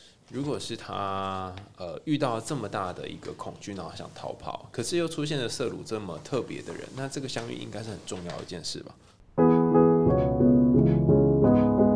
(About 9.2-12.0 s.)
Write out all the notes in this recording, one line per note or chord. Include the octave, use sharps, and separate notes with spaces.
E3 B3 G#4 B4
E3 B3 G#4 B4
C#2 B2 B3 F#4 C#5
C#2 B2 B3 F#4 C#5
C#2 C#3 E3 G#3 C#4
C#2 C#3 E3 G#3 C#4
G#2 G#3 B3 G#4
G#3 B3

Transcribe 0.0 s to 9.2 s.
如果是他呃遇到这么大的一个恐惧，然后想逃跑，可是又出现了色鲁这么特别的人，那这个相遇应该是很重要的一件事吧？